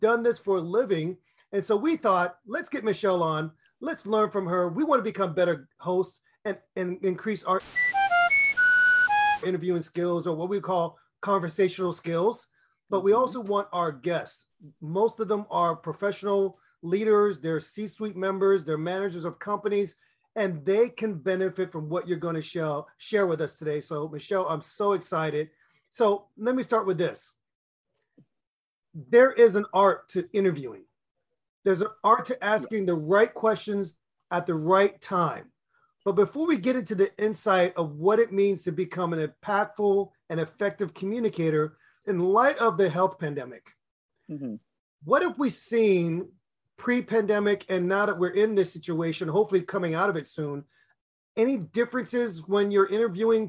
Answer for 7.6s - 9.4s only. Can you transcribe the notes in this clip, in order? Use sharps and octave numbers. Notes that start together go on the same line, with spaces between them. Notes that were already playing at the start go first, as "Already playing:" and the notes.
B6
G5
F5
C#7
F#6
G#5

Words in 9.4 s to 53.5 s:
interviewing skills or what we call conversational skills. But we mm-hmm. also want our guests. Most of them are professional leaders, they're C suite members, they're managers of companies, and they can benefit from what you're going to show, share with us today. So, Michelle, I'm so excited. So, let me start with this there is an art to interviewing, there's an art to asking the right questions at the right time. But before we get into the insight of what it means to become an impactful and effective communicator in light of the health pandemic, mm-hmm. what have we seen pre pandemic and now that we're in this situation, hopefully coming out of it soon? Any differences when you're interviewing